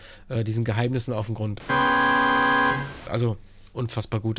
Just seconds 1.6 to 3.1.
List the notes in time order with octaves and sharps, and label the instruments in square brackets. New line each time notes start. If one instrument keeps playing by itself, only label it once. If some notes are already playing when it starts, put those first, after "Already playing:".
[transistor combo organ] C#3 B3 G#4 G5 C6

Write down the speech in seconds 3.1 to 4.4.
Also unfassbar gut.